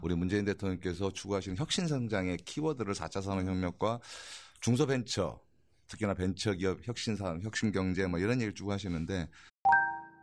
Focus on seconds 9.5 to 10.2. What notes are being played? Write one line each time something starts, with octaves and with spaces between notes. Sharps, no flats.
G5 A#5 G6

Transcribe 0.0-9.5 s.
우리 문재인 대통령께서 추구하시는 혁신 성장의 키워드를 4차 산업혁명과 중소벤처 특히나 벤처기업, 혁신산, 혁신경제 뭐 이런 얘기를 쭉 하시는데